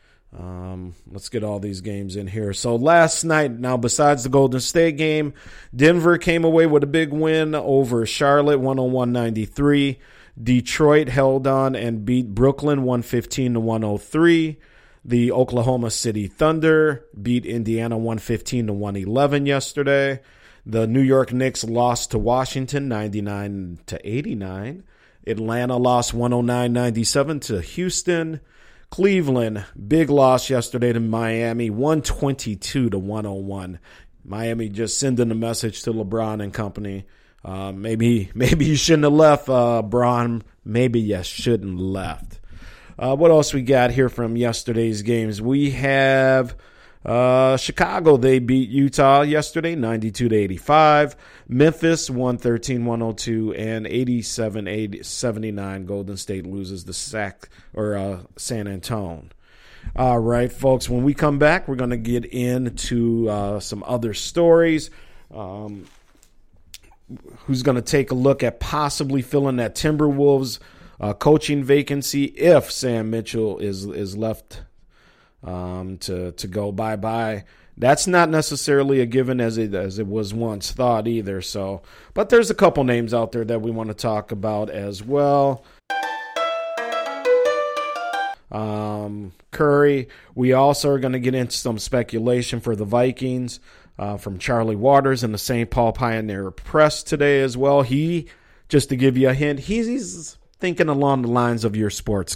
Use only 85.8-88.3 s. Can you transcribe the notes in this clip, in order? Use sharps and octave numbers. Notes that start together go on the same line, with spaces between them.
G5
A5
E5
A#3
E5
C#4
B4
D5
D5
F5
G5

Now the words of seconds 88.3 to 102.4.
Um, Curry. We also are going to get into some speculation for the Vikings uh, from Charley Walters in the St. Paul Pioneer Press today as well. He, just to give you a hint, he's, he's thinking along the lines of your sports